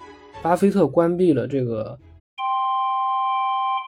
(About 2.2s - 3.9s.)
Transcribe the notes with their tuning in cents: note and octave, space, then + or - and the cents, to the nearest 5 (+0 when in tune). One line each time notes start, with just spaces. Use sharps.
G5 +0 C6 +0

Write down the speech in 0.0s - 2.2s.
巴菲特关闭了这个